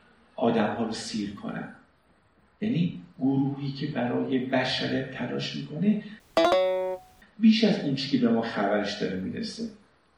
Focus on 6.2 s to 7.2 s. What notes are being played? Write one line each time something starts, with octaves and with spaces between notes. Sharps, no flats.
E3
F4
F#3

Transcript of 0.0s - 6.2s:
آدم ها رو سیر کنن. یعنی گروهی که برای بشریت تلاش می‌کنه